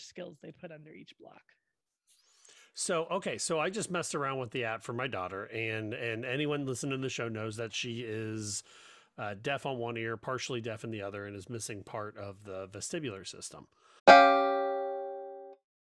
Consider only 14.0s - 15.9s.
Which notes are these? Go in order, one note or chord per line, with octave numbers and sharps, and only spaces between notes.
C#4 G4 F5